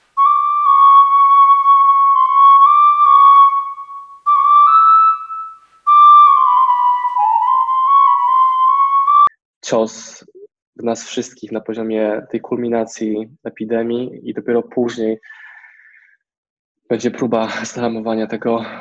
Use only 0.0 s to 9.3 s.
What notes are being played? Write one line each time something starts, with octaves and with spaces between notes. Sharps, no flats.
C#6
D6
C#6
C#6
C6
C#6
C#6
D6
C#6
D6
C#6
D6
E6
D6
C#6
C6
B5
C6
B5
B5
G#5
A5
A#5
B5
C6
C6
C#6
B5
B5
C6
C#6
D6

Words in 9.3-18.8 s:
cios w nas wszystkich na poziomie tej kulminacji epidemii i dopiero później będzie próba zatamowania tego,